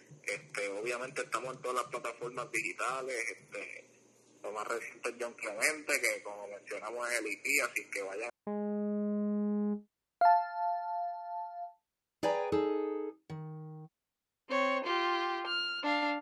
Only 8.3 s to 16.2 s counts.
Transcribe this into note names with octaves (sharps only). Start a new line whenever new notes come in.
G#3
F5 A5
G#4 B4 D5 G5 G#5 A#5
D#4 G#4 A4
D#3
C4 C#5
F4 G4
F6
D4 F5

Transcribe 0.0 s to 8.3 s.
Este, obviamente estamos en todas las plataformas digitales. Este, lo más reciente es John Clemente, que como mencionamos es el EP, así que vayan